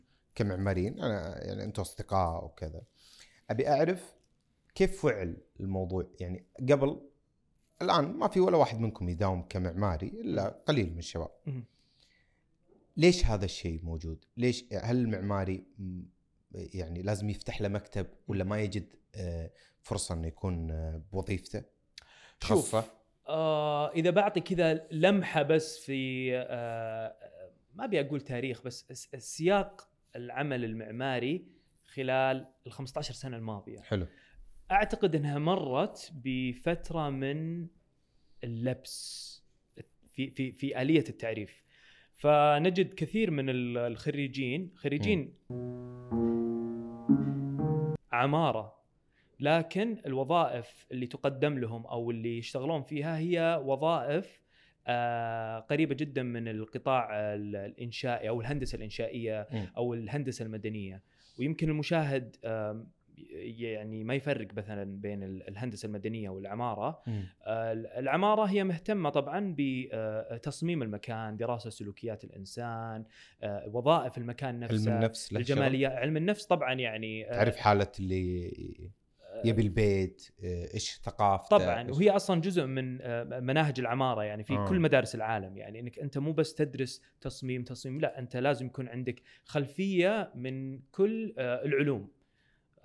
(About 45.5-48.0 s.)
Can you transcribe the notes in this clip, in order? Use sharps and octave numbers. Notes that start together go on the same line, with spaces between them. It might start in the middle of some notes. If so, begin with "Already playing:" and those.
Already playing: B2
A#2
C#3
D#3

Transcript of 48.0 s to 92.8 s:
عمارة لكن الوظائف اللي تقدم لهم أو اللي يشتغلون فيها هي وظائف قريبة جدا من القطاع ال- الإنشائي أو الهندسة الإنشائية. أو الهندسة المدنية ويمكن المشاهد يعني ما يفرق مثلا بين ال- الهندسة المدنية والعمارة مم. آه، العمارة هي مهتمة طبعا بتصميم المكان دراسة سلوكيات الإنسان آه، وظائف المكان نفسه علم النفس؟ الجمالية علم النفس طبعا يعني آه، تعرف حالة اللي يبي البيت آه، إيش ثقافته طبعا وهي أصلا جزء من آه، مناهج العمارة يعني في آه. كل مدارس العالم يعني إنك أنت مو بس تدرس تصميم تصميم لا أنت لازم يكون عندك خلفية من كل آه، العلوم.